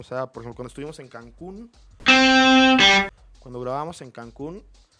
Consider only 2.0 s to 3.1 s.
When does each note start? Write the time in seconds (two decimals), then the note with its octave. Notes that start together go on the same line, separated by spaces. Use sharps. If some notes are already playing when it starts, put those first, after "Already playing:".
2.08 C4
2.80 G3